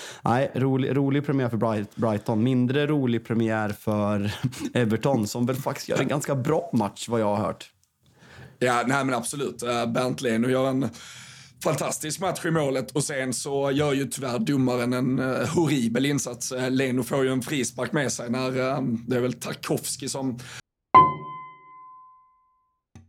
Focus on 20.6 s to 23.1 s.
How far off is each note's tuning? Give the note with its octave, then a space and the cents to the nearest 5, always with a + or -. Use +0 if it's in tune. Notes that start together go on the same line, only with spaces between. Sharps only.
C6 -40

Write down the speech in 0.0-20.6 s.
nej, rolig, rolig premiär för Bright, Brighton. Mindre rolig premiär för Everton som väl faktiskt gör en ganska bra match vad jag har hört. Ja, nej men absolut. Eh, uh, Bernt Leno gör en fantastisk match i målet och sen så gör ju tyvärr domaren en uh, horribel insats. Uh, Leno får ju en frispark med sig när uh, det är väl Tarkovski som